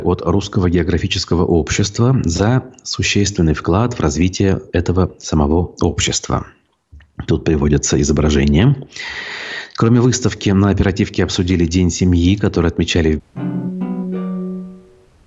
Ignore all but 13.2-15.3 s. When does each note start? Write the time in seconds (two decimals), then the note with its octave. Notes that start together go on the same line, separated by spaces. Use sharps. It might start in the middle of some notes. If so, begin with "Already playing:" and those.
13.36 C3 F3 F#3 D4
13.81 G3 B3
14.12 F#4 A#4 D5